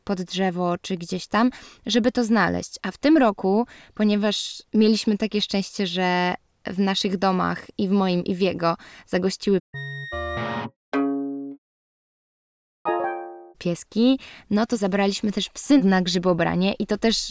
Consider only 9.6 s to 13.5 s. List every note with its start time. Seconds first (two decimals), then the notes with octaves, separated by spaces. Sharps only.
9.74 C#3 A#6
10.13 D#2 F4 D5
10.37 A#2 C#3 A3
10.93 C#3
12.85 F4 A4 D#5 G#5 A#5 D#6
13.00 C#5 G5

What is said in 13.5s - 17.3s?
pieski, no to zabraliśmy też psy na grzybobranie i to też